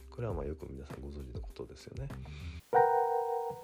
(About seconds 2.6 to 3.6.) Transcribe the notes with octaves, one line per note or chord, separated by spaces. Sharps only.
A#4 B4 F#5 G5 A#5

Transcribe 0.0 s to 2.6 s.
これはまあよく皆さんご存知のことですよね。